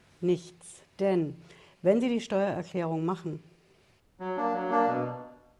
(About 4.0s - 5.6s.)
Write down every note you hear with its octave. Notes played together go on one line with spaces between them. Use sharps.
F#3
A#3 D4
F#3
A#3 D4
B2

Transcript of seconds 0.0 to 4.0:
nichts. Denn wenn Sie die Steuererklärung machen,